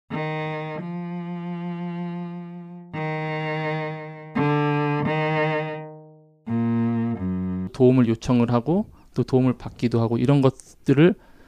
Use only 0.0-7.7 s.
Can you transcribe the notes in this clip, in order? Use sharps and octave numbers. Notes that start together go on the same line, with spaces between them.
D#3
F3
D#3
D3
D#3
A#2
F#2